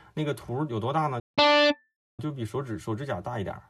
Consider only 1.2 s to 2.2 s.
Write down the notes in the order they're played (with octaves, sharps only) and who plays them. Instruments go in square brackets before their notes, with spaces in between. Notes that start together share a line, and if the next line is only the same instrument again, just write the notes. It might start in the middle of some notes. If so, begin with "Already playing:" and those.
[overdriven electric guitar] D4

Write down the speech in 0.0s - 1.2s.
那个图有多大呢？